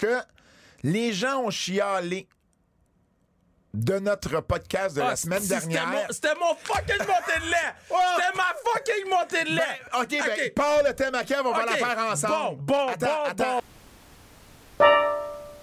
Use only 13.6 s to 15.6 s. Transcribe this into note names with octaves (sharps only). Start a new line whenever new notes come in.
D5 E5 A#5